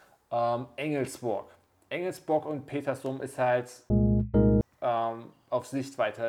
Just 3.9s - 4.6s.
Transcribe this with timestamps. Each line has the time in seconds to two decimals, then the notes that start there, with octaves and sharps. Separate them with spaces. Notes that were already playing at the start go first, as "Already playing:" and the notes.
Already playing: C2 A#2 G#3
4.33 C2 A#2 G#3 D#4 A#4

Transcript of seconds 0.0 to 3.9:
Ähm, Engelsburg. Engelsburg und Petersdom ist halt